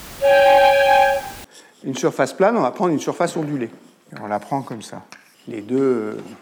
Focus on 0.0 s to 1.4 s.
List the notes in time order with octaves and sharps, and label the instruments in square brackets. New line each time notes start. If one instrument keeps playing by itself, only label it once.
[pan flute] C#5 [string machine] G5 G#5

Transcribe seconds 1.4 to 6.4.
une surface plane, on va prendre une surface ondulée. on la prend comme ça. Les deux,